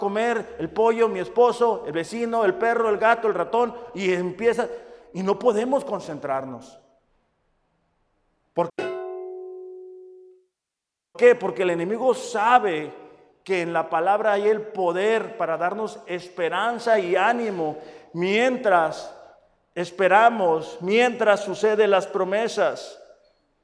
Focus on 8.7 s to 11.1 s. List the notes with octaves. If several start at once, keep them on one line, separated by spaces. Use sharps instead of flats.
F#4 G#4 C5 E5 F#5